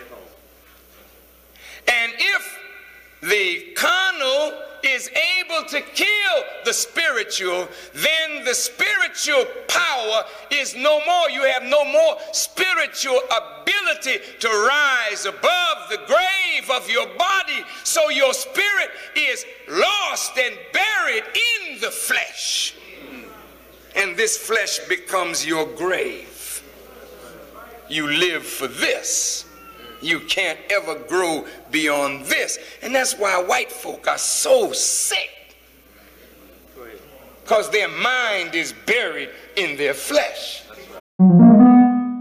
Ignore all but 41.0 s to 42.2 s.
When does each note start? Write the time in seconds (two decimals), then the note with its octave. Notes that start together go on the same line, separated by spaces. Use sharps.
41.19 F#3
41.29 F3
41.39 A#3
41.49 G#3
41.59 B3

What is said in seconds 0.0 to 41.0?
And if the carnal is able to kill the spiritual, then the spiritual power is no more. You have no more spiritual ability to rise above the grave of your body. So your spirit is lost and buried in the flesh. And this flesh becomes your grave. You live for this. You can't ever grow beyond this. And that's why white folk are so sick. Because their mind is buried in their flesh.